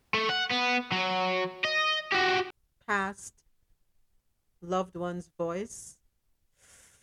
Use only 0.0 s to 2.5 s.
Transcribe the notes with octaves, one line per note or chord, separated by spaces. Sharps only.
A3
F#5
B3
F#3
D#5
F#4 G4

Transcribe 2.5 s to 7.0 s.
past loved one's voice